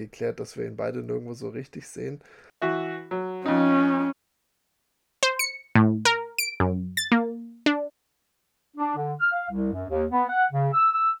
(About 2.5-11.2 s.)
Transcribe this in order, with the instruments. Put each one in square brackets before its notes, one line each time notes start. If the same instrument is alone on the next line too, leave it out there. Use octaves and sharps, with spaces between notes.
[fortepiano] E3 F#4 E5
F#3
[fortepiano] F2 D#4 [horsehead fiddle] C#4
[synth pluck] C5
C#7
A2
A#4
D7
F#2
A6
A#3
D4
[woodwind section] D4
D3
F6
F5
C2
F#2
D#2
B3
F#5
C#3
E6
E6